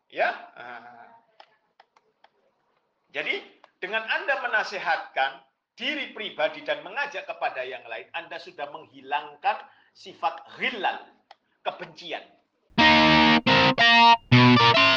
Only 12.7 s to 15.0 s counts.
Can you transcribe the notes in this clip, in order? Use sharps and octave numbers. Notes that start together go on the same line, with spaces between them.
A#3 D#4
C4 A#4
F5 A#5
B2
A#4 D5
E5 C6